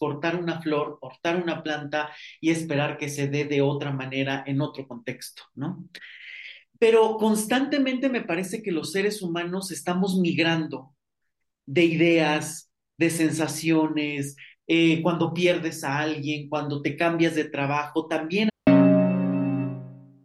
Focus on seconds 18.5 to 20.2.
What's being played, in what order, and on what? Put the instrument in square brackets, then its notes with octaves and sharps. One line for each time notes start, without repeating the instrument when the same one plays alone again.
[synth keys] C3 F#3 C#4 D#5 E7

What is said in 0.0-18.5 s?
cortar una flor, cortar una planta y esperar que se dé de otra manera en otro contexto, ¿no? Pero constantemente me parece que los seres humanos estamos migrando de ideas, de sensaciones, eh, cuando pierdes a alguien, cuando te cambias de trabajo, también